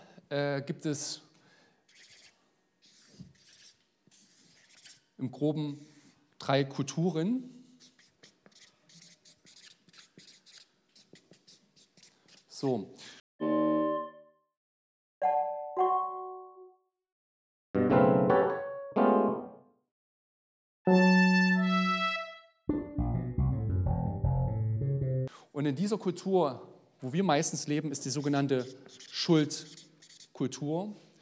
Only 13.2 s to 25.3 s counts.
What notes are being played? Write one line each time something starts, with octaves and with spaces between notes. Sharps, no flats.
D#2 D5 C6
D5 F#5 A5
F#4 F#5 C#6
G2 B2
B1 C#3 A3 C4 B4 F5
C#4 F#4 G4 A4 B4 C#5
C#5
G#3 A3 B3 C#4 F4 G4
F#3 A5
E5
D4
A#1
B2
C2
A2
F#2
E1
G2
F1
A2
C#3
C3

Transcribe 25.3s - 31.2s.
und in dieser Kultur, wo wir meistens leben, ist die sogenannte Schuldkultur.